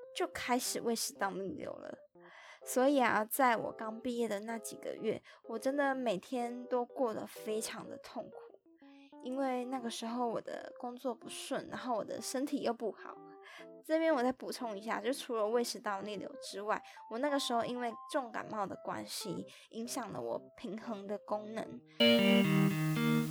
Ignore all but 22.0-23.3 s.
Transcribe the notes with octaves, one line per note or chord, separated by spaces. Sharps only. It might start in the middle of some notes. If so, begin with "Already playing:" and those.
Already playing: A#3 A#4 D5
G3
D#3
D#3
A#3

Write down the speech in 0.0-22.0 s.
就开始胃食道逆流了。所以啊，在我刚毕业的那几个月，我真的每天都过得非常的痛苦，因为那个时候我的工作不顺，然后我的身体又不好。这边我再补充一下，就除了胃食道逆流之外，我那个时候因为重感冒的关系，影响了我平衡的功能，